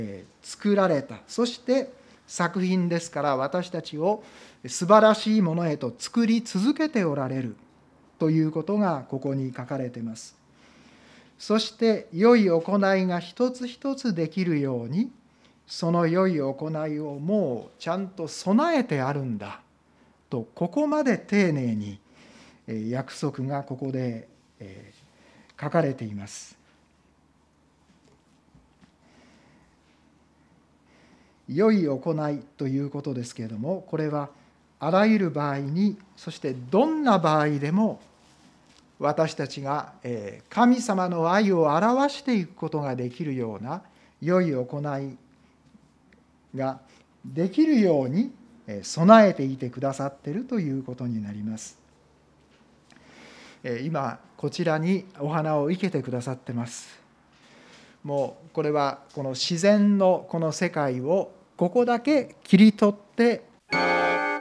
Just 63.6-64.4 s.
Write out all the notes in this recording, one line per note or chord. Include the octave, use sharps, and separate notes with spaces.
F2 D4 G#4 G5 C#7